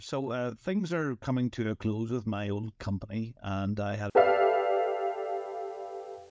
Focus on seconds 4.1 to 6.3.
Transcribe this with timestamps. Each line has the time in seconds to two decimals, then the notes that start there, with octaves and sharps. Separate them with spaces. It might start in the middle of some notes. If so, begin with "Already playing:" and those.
4.15 G4 A4 B4 D5 E5 F5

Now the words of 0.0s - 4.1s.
So uh, things are coming to a close with my old company, and I had